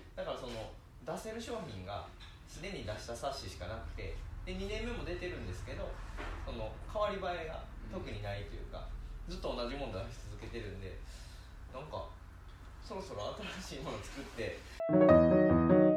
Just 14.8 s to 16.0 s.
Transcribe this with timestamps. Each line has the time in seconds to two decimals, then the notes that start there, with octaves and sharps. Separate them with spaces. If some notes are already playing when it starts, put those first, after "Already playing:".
Already playing: E5
14.89 D#3 F#3
15.01 C#5
15.09 E2 D#5
15.29 D#3 F#3
15.49 E2
15.69 D#3 F#3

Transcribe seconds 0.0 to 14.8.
だからその出せる商品が すでに出した冊子しかなくてで2年目も出てるんですけど その変わり映えが特にないというか、ずっと同じもの出し続けてるんでなんかそろそろ新しいもの作って